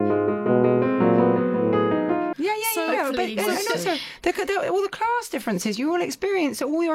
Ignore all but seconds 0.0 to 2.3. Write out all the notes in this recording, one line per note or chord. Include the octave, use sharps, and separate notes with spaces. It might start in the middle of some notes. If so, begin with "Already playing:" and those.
Already playing: G#2 F4
G#3
G#3
B2 G#3
G#3
C4
A#2 F#3
B3
B3
A2 B3
G#4
D#4
F4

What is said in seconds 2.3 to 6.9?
Yeah, yeah, So yeah. But, and, and also, the, the, all the class differences, you all experience all your